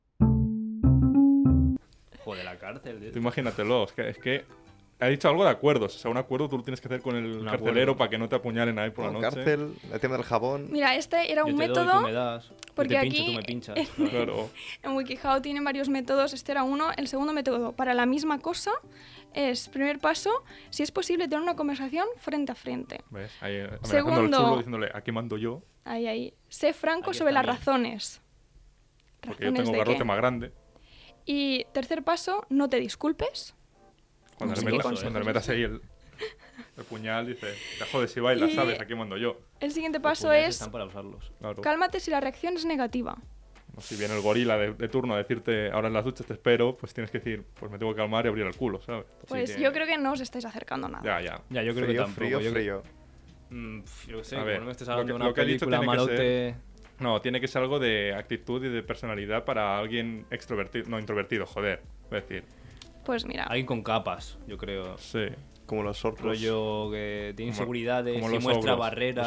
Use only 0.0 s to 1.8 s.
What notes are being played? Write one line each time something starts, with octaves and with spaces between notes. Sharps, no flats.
C#2 C3 A3
C#2 C3 C4
C4
C#4
D#2 C#3 C4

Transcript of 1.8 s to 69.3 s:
Joder, la cárcel. tú imagínatelo. Es que, es que ha dicho algo de acuerdos. O sea, un acuerdo tú lo tienes que hacer con el Un carcelero acuerdo. para que no te apuñalen ahí por la noche. cárcel, el tema del jabón. Mira, este era Yo un te doy, método. tú me das. Yo porque te pincho, aquí- tú me pinchas. Claro. En WikiHow tienen varios métodos. Este era uno. El segundo método para la misma cosa es, primer paso, si es posible tener una conversación frente a frente. ¿Ves? Ahí eh, Segundo. chulo diciéndole, aquí mando yo, Ahí, ahí. Sé franco Aquí sobre las bien. razones. porque yo ¿Razones tengo de garrote qué? más grande. Y tercer paso, no te disculpes. Cuando, No sé le, metas, consejos cuando le metas ahí el, el puñal, dice, te jodes si bailas, Y- ¿sabes? Aquí mando yo. El siguiente paso es, Están para usarlos. Claro. cálmate si la reacción es negativa. Si viene el gorila de, de turno a decirte ahora en las duchas te espero, pues tienes que decir, pues me tengo que calmar y abrir el culo, ¿sabes? Pues Sí, yo creo que no os estáis acercando a nada. Ya, ya. Ya, yo creo frío, que tampoco. frío, yo, frío. Mm, yo qué sé, A ver, no me estés lo hablando que- de una lo que ha dicho película tiene que malote... No, tiene que ser algo de actitud y de personalidad para alguien extrovertido, no introvertido, joder. Es decir, Pues mira, Alguien con capas, yo creo. sí. Como los orcos. Rollo que tiene Como- inseguridades como y los muestra ogros, barreras.